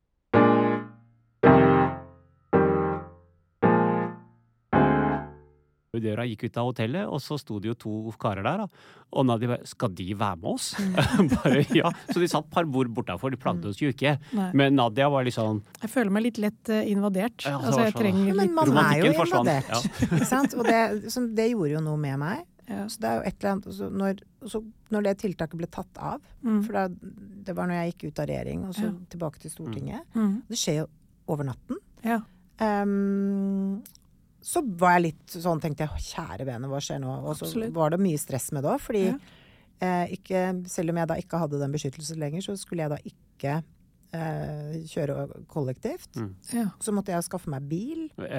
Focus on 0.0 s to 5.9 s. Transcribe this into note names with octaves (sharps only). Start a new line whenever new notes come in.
A#2 G#3 D4
F2 C3 D#3 G3
F2 D#3 G3
A#2 F3 G#3
D2 D3 G#3 C4